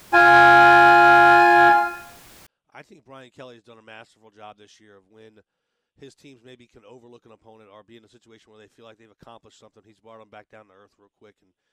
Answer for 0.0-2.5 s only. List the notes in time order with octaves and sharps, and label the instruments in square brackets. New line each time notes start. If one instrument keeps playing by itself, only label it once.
[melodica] F4 G#5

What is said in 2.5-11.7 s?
I think Brian Kelly has done a masterful job this year of when his teams maybe can overlook an opponent or be in a situation where they feel like they've accomplished something. He's brought them back down to earth real quick and